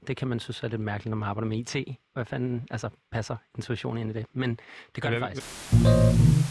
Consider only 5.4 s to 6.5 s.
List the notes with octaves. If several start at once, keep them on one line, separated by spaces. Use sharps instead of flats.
A1 A#2
C5 C#5 D#5
C3 D#3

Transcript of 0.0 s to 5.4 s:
Det kan man synes er lidt mærkeligt, når man arbejder med IT. Hvad fanden altså, passer intuition ind i det? Men det gør hvad, det faktisk.